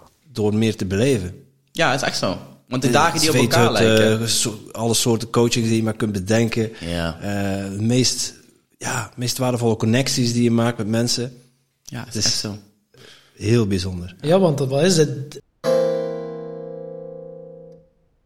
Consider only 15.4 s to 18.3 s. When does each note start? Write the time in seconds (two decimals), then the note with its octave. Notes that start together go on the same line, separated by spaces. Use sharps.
15.64 E3 A#3 C4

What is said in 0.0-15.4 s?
door meer te beleven. ja, het is echt zo. Want de dagen die op elkaar Zweethutten, lijken. so- alle soorten coaching die je maar kunt bedenken. Ja. Eh, de meest, ja, meest waardevolle connecties die je maakt met mensen. Ja, het is Dus- echt zo. Heel bijzonder. Ja, want wat is het?